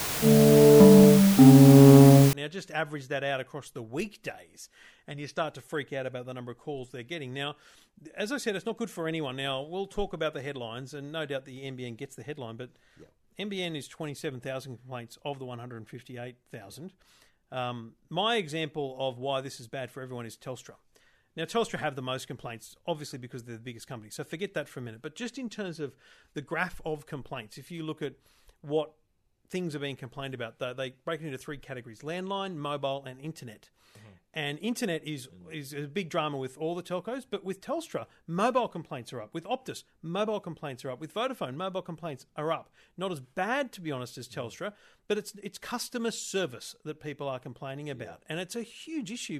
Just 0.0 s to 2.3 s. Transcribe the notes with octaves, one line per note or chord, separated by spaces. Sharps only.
D3 A3
G3
C#3 C4